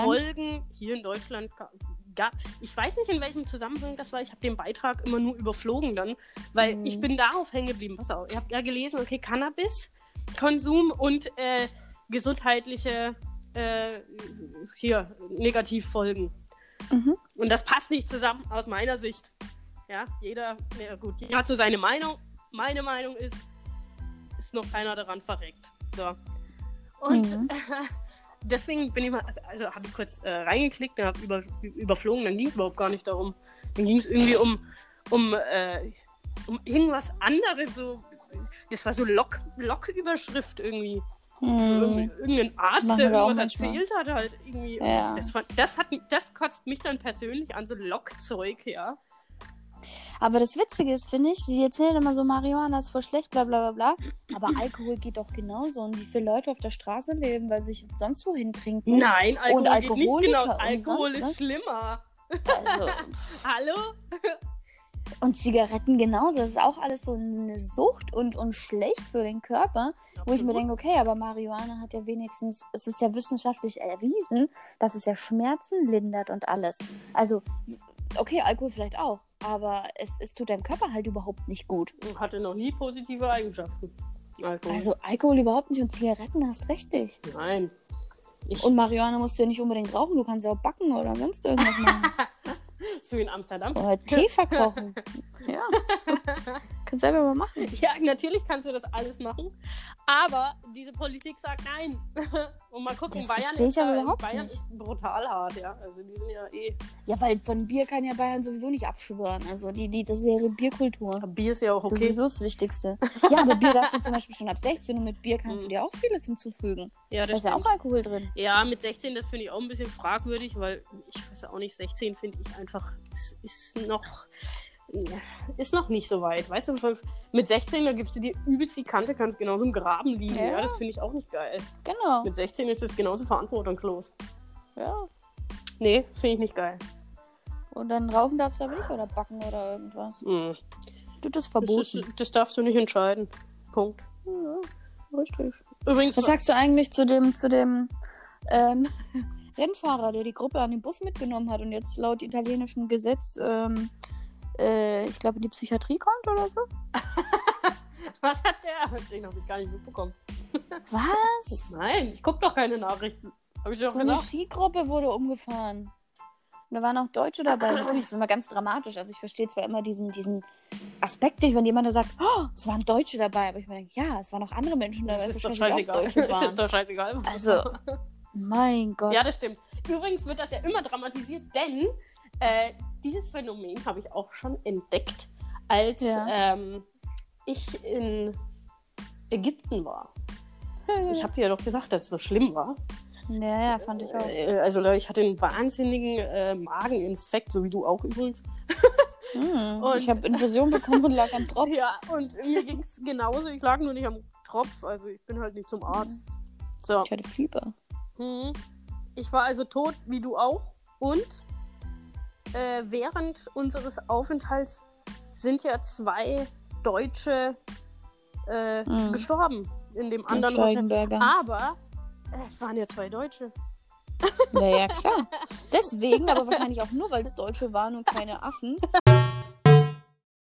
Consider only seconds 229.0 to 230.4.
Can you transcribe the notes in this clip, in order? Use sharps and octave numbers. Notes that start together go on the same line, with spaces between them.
B2
D3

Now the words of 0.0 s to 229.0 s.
Folgen hier in Deutschland. Gab, ich weiß nicht, in welchem Zusammenhang das war. Ich habe den Beitrag immer nur überflogen dann, weil Mhm. ich bin darauf hängen geblieben. Pass auf, ihr habt ja gelesen, okay, Cannabis-Konsum und äh, gesundheitliche äh, hier Negativfolgen. Mhm. Und das passt nicht zusammen aus meiner Sicht. Ja, jeder, ja gut, jeder hat so seine Meinung. Meine Meinung ist, ist noch keiner daran verreckt. So. Und Mhm. deswegen bin ich mal, also habe ich kurz äh, reingeklickt, habe über, überflogen, dann ging es überhaupt gar nicht darum. Dann ging es irgendwie um, um, äh, um irgendwas anderes, so. Das war so Lock, Lock-Überschrift irgendwie. Mhm. Irgendein Arzt, Machen der irgendwas erzählt hat, halt irgendwie. Ja. Das, das, hat, das kotzt mich dann persönlich an, so Lockzeug, ja. Aber das Witzige ist, finde ich, sie erzählen immer so, Marihuana ist voll schlecht, bla bla bla bla. Aber Alkohol geht doch genauso. Und wie viele Leute auf der Straße leben, weil sie sich sonst wohin trinken. Nein, Alkohol Und geht nicht genau. Alkohol sonst ist schlimmer. Also, Hallo? und Zigaretten genauso. Das ist auch alles so eine Sucht und, und schlecht für den Körper. Wo ich mir denke, okay, aber Marihuana hat ja wenigstens, es ist ja wissenschaftlich erwiesen, dass es ja Schmerzen lindert und alles. Also, okay, Alkohol vielleicht auch, aber es, es tut deinem Körper halt überhaupt nicht gut. Hatte noch nie positive Eigenschaften. Alkohol. Also Alkohol überhaupt nicht und Zigaretten hast richtig. Nein. Ich, Und Marihuana musst du ja nicht unbedingt rauchen, du kannst ja auch backen oder sonst irgendwas machen. so wie in Amsterdam. oder Tee verkochen. ja. Kannst selber mal machen. Ja, natürlich kannst du das alles machen. Aber diese Politik sagt nein. Und mal gucken, Das Bayern, ist, aber da- überhaupt Bayern nicht. ist brutal hart, ja. Also die sind ja eh. Ja, weil von Bier kann ja Bayern sowieso nicht abschwören. Also die, die, das ist ja ihre Bierkultur. Bier ist ja auch Das ist okay. sowieso das Wichtigste. Ja, aber Bier darfst du zum Beispiel schon ab 16 und mit Bier kannst du Mhm. dir auch vieles hinzufügen. Ja, Da das ist ja auch. Alkohol drin. Ja, mit 16, das finde ich auch ein bisschen fragwürdig, weil ich weiß auch nicht, 16 finde ich einfach, es ist noch, ist noch nicht so weit. Weißt du, mit 16, da gibst du dir übelst die Kante, kannst genauso im Graben liegen. Ja, Ja. das finde ich auch nicht geil. Genau. Mit 16 ist es genauso verantwortungslos. Ja. Nee, finde ich nicht geil. Und dann rauchen darfst du aber nicht oder backen oder irgendwas. Mhm. Du, das Das, verboten. ist, das darfst du nicht entscheiden. Punkt. Ja, richtig. Übrigens, Was sagst du eigentlich zu dem, zu dem ähm, Rennfahrer, der die Gruppe an den Bus mitgenommen hat und jetzt laut italienischem Gesetz, ähm, äh, ich glaube, in die Psychiatrie kommt oder so? Was hat der? Den habe ich gar nicht mitbekommen. Was? Nein, ich gucke doch keine Nachrichten. Habe ich doch So eine gesagt. Skigruppe wurde umgefahren. Und da waren auch Deutsche dabei. Natürlich, das ist immer ganz dramatisch. Also ich verstehe zwar immer diesen, diesen Aspekt nicht, wenn jemand da sagt, oh, es waren Deutsche dabei. Aber ich denke, ja, es waren auch andere Menschen dabei. Das ist doch scheißegal. Das ist doch scheißegal. Also, mein Gott. Ja, das stimmt. Übrigens wird das ja immer dramatisiert, denn äh, dieses Phänomen habe ich auch schon entdeckt, als Ja. ähm, ich in Ägypten war. Ich habe dir ja doch gesagt, dass es so schlimm war. ja, ja, fand ich auch. Äh, Also Leute, ich hatte einen wahnsinnigen äh, Mageninfekt, so wie du auch übrigens. Hm. Und- ich habe Infusion bekommen und lag am Tropf. Ja, und mir ging es genauso. Ich lag nur nicht am Tropf, also ich bin halt nicht zum Arzt. So. Ich hatte Fieber. Mhm. Ich war also tot, wie du auch. Und äh, während unseres Aufenthalts sind ja zwei Deutsche äh, Mhm. gestorben in dem anderen Hotel. Aber äh, es waren ja zwei Deutsche. Ja, ja, klar. Deswegen, aber wahrscheinlich auch nur, weil es Deutsche waren und keine Affen,